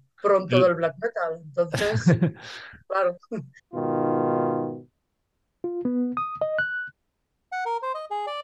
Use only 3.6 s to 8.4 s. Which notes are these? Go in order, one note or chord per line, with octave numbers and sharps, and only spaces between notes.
G#2 B2 D#3 F4
F4
B3
D#6
D#5
F#6
F#5
A#4
C5
D#5
G#4
D5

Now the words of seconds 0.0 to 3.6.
pronto del black metal. Entonces, claro,